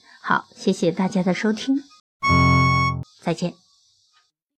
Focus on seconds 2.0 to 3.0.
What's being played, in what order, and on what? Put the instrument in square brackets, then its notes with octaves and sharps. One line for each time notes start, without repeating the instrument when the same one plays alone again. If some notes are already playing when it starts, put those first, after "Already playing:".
[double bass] F2 C3 [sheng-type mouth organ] C#6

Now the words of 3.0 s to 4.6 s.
再见。